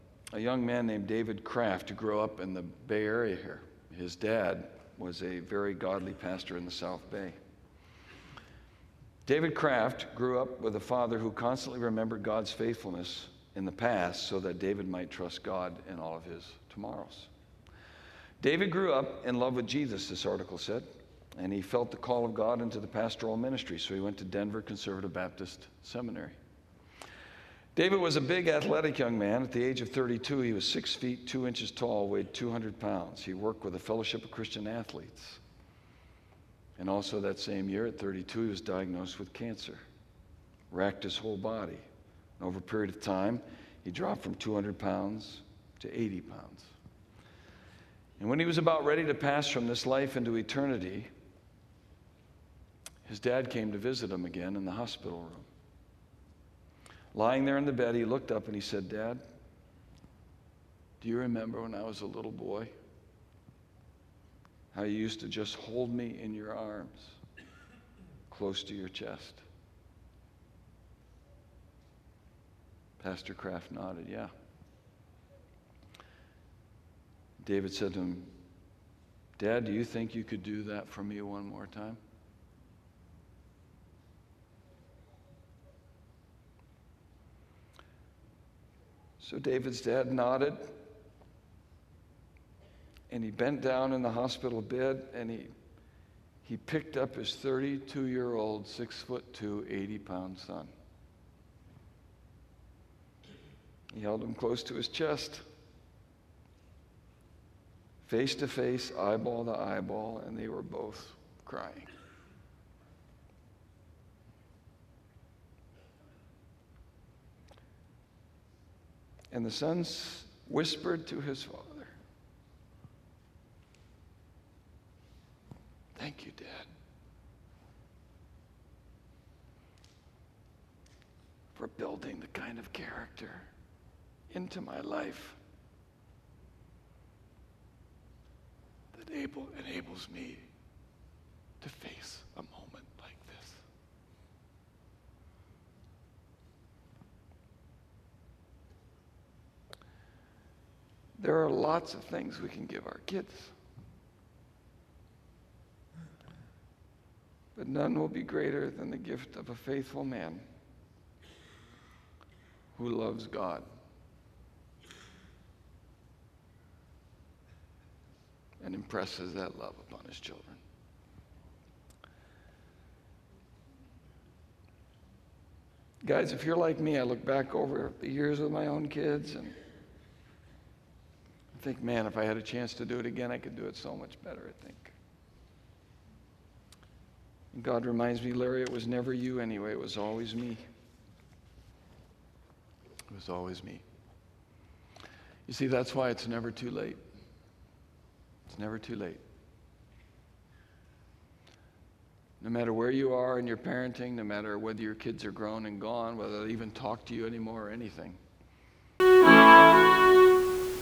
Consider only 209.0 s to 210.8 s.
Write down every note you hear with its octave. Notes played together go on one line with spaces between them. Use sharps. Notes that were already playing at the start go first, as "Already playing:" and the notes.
Already playing: F#4
E3 A3 C#4 E4
F#4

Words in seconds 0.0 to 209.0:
a young man named David Kraft who grew up in the Bay Area here. His dad was a very godly pastor in the South Bay. David Kraft grew up with a father who constantly remembered God's faithfulness in the past so that David might trust God in all of his tomorrows. David grew up in love with Jesus, this article said, and he felt the call of God into the pastoral ministry, so he went to Denver Conservative Baptist Seminary. David was a big, athletic young man. At the age of 32, he was six feet, two inches tall, weighed 200 pounds. He worked with a Fellowship of Christian Athletes. And also that same year, at 32, he was diagnosed with cancer, racked his whole body. And over a period of time, he dropped from 200 pounds to 80 pounds. And when he was about ready to pass from this life into eternity, his dad came to visit him again in the hospital room. Lying there in the bed, he looked up and he said, Dad, do you remember when I was a little boy? How you used to just hold me in your arms, close to your chest? Pastor Kraft nodded, Yeah. David said to him, Dad, do you think you could do that for me one more time? So David's dad nodded and he bent down in the hospital bed and he, he picked up his 32 year old, six foot two, 80 pound son. He held him close to his chest face to face, eyeball to eyeball, and they were both crying. And the son whispered to his father, Thank you, Dad, for building the kind of character into my life that able, enables me to face a moment like this. There are lots of things we can give our kids. But none will be greater than the gift of a faithful man who loves God. And impresses that love upon his children. Guys, if you're like me, I look back over the years with my own kids and I think, man, if I had a chance to do it again, I could do it so much better, I think. God reminds me, Larry, it was never you anyway, it was always me. It was always me. You see, that's why it's never too late. It's never too late. No matter where you are in your parenting, no matter whether your kids are grown and gone, whether they even talk to you anymore or anything,